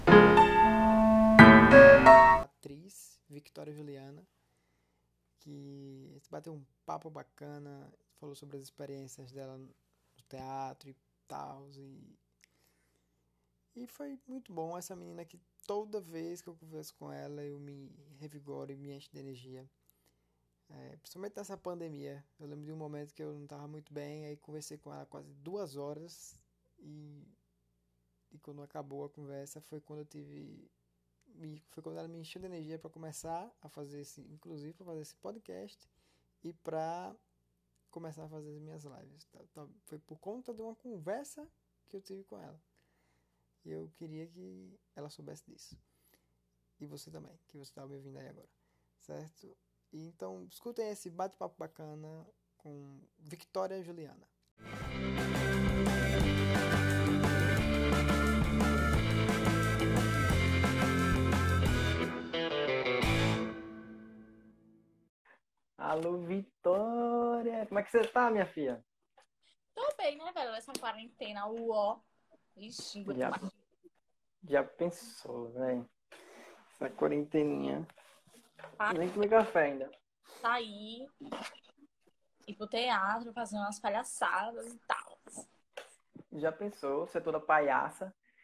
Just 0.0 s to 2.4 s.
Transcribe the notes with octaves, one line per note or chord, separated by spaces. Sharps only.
F#1 F3 G#3
A5
A3
D#2 A2 G6 B6
C2 C#5
E5 A#5 C#6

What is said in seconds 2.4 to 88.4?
atriz Victoria Juliana, que bateu um papo bacana, falou sobre as experiências dela no teatro e tal, e, e foi muito bom. Essa menina que toda vez que eu converso com ela eu me revigoro e me encho de energia. É, principalmente nessa pandemia. Eu lembro de um momento que eu não estava muito bem, aí conversei com ela quase duas horas e, e quando acabou a conversa foi quando eu tive. Me, foi quando ela me encheu de energia para começar a fazer esse, inclusive para fazer esse podcast e para começar a fazer as minhas lives. Tá, tá, foi por conta de uma conversa que eu tive com ela. E eu queria que ela soubesse disso. E você também, que você está me ouvindo aí agora. Certo? Então, escutem esse bate-papo bacana com Victoria Juliana. Alô, Vitória! Como é que você tá, minha filha? Tô bem, né, velho? Essa quarentena, uó. Ixi, já, já pensou, velho? Essa quarenteninha. Ah, Nem tomei café ainda. Sair, ir pro teatro, fazer umas palhaçadas e tal. Já pensou? Você é toda palhaça.